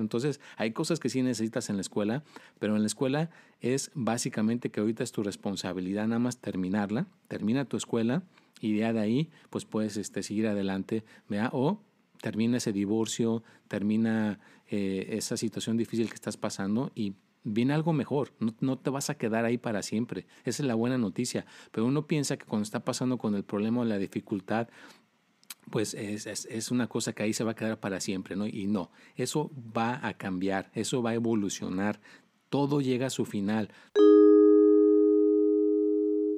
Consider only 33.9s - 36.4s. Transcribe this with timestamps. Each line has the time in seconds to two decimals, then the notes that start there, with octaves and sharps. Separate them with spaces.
33.96 D#4 G#4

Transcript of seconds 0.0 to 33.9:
Entonces, Hay cosas que sí necesitas en la escuela, pero en la escuela es básicamente que ahorita es tu responsabilidad nada más terminarla, termina tu escuela y ya de ahí pues puedes este, seguir adelante, ¿vea? O termina ese divorcio, termina eh, esa situación difícil que estás pasando y viene algo mejor, no, te vas a quedar ahí para siempre. Esa es la buena noticia. Pero uno piensa que cuando está pasando con el problema o la dificultad, pues es, es, una cosa que ahí se va a quedar para siempre, ¿no? Y no, eso va a cambiar, eso va a evolucionar, todo llega a su final,